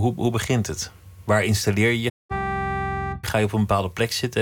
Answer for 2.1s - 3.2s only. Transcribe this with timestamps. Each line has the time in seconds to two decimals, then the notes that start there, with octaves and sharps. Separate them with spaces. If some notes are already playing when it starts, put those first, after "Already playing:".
2.31 F1 C2 G4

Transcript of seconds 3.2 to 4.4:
Ga je op een bepaalde plek zitten?